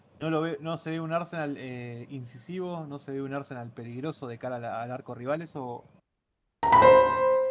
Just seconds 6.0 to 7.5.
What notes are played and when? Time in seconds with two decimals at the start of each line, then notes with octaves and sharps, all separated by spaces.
6.63 A#5
6.72 B5
6.82 C5